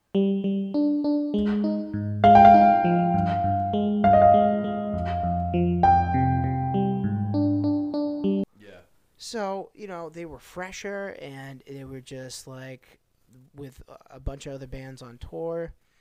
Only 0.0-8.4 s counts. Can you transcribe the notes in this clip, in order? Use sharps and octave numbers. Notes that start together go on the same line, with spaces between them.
G3
G3
D4
D4
G#3
D#4
G#2
G#3 F5
G5
F5
D#4
F3
G2
G2
G#3
G2 F5
D#5
F5
G#3
G#3
F2
F2
F3
F2 G5
C3
C3
G3
G#2
D4
D4
D4
G3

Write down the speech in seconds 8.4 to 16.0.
Yeah. So, you know, they were fresher and they were just like with a- bunch of other bands on tour.